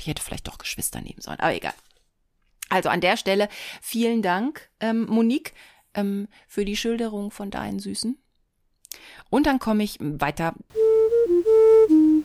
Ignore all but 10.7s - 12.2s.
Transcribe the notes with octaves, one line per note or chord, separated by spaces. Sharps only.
A4
A#4
F4
A4
D#4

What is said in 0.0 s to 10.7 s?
Ich hätte vielleicht doch Geschwister nehmen sollen, aber egal. Also an der Stelle vielen Dank, ähm, Monique, ähm, für die Schilderung von deinen Süßen. Und dann komme ich weiter